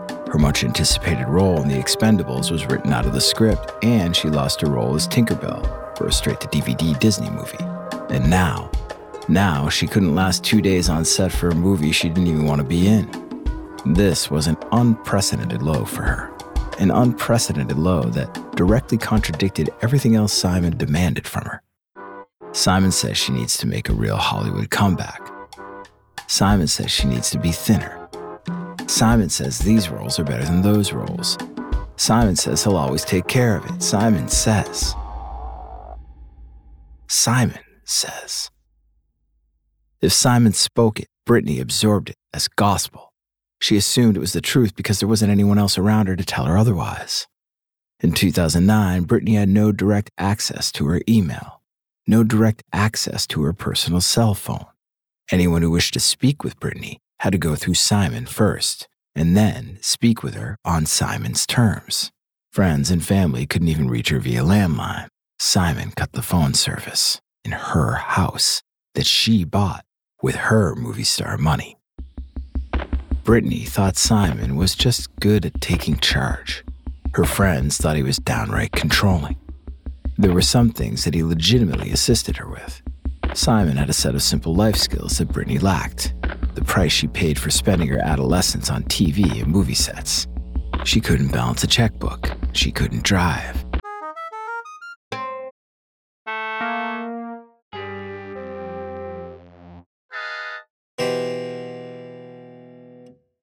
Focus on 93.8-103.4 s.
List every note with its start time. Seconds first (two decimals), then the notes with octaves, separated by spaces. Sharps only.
93.84 G#4
94.01 D#4
94.16 E5
94.32 A4
94.47 A#4
94.65 D#6
94.81 F6
95.12 C4
96.27 A3
96.61 A#3
97.73 G2 G3 G4 G#4
98.35 F2 C4
100.12 G#4 B4 D#5 F5 F#5 A5
100.99 B2 E3 G4 C5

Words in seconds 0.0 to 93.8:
her much anticipated role in The Expendables was written out of the script, and she lost her role as Tinkerbell for a straight to DVD Disney movie. And now, now she couldn't last two days on set for a movie she didn't even want to be in. This was an unprecedented low for her. An unprecedented low that directly contradicted everything else Simon demanded from her. Simon says she needs to make a real Hollywood comeback. Simon says she needs to be thinner Simon says these roles are better than those roles. Simon says he'll always take care of it. Simon says. Simon says. If Simon spoke it, Brittany absorbed it as gospel. She assumed it was the truth because there wasn't anyone else around her to tell her otherwise. In 2009, Brittany had no direct access to her email, no direct access to her personal cell phone. Anyone who wished to speak with Brittany had to go through Simon first and then speak with her on Simon's terms. Friends and family couldn't even reach her via landline. Simon cut the phone service in her house that she bought with her movie star money. Brittany thought Simon was just good at taking charge. Her friends thought he was downright controlling. There were some things that he legitimately assisted her with. Simon had a set of simple life skills that Brittany lacked, the price she paid for spending her adolescence on TV and movie sets. She couldn't balance a checkbook. She couldn't drive.